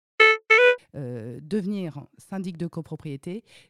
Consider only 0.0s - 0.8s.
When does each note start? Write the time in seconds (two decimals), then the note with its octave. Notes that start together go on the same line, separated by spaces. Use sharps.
0.20 A4
0.50 A4
0.58 B4